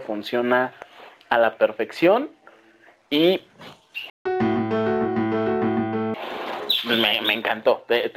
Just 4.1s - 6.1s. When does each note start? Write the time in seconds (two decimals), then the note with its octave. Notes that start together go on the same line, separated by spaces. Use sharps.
4.25 F#4
4.40 A2
4.56 A2
4.71 A3
4.86 F#4
5.01 A2
5.16 A2
5.32 A3
5.46 F#4
5.62 A2
5.77 A2
5.93 A3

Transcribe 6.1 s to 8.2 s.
me, encantó.